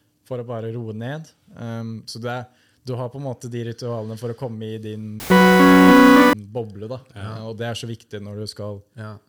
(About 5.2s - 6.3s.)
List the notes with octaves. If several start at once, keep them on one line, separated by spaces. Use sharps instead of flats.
F#3 B4
C#4
B3
D4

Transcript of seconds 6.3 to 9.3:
boble, da. Eh, og det er så viktig når du skal Ja.